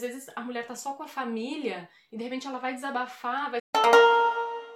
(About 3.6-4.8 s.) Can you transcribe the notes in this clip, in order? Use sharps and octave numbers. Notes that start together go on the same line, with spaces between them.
A4
A#3
A#4